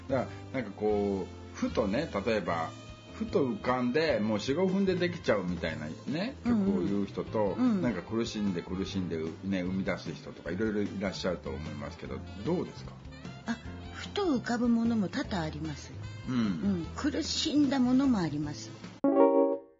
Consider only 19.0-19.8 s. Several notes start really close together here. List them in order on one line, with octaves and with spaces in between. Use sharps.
C#4 E4 G4 C#5 A#4